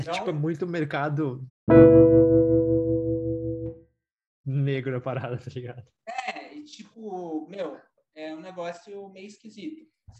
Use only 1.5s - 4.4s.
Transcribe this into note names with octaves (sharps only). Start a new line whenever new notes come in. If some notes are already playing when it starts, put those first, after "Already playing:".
C#2 A#2 E4 B4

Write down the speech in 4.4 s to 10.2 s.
negro a parada, tá ligado? É, e tipo, meu, é um negócio meio esquisito.